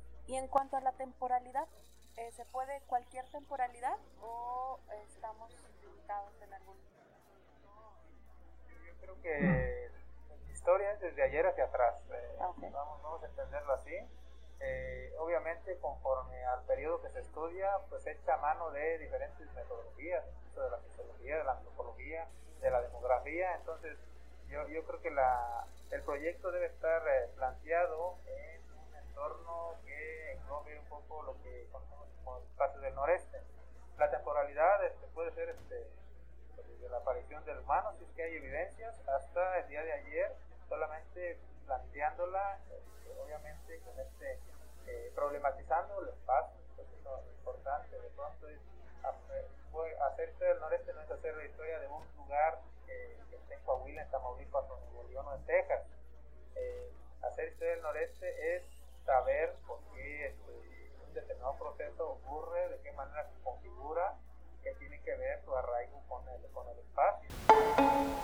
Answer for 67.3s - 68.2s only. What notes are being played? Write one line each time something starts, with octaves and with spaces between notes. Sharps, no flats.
A4
C#4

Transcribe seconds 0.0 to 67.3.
Y en cuanto a la temporalidad, eh, ¿se puede cualquier temporalidad o estamos limitados en algún? Creo que la historia es desde ayer hacia atrás. Eh, vamos, vamos, a entenderlo así. Eh, obviamente, conforme al periodo que se estudia, pues echa mano de diferentes metodologías, de la sociología, de la antropología, de la demografía. Entonces, yo, yo creo que la, el proyecto debe estar planteado en un entorno que englobe un poco lo que conocemos como espacio del noreste. La temporalidad este, puede ser este, desde la aparición del humano, si es que hay evidencias, hasta el día de ayer, solamente planteándola, obviamente, con este, eh, problematizando el espacio, eso es importante, de pronto es, hacer historia del noreste no es hacer la historia de un lugar que está en Coahuila, en Tamaulipas, o en Nuevo León o Texas. Eh, hacer del noreste es saber por qué este, un determinado proceso ocurre, de qué manera se configura, que ver su arraigo con el, con el espacio.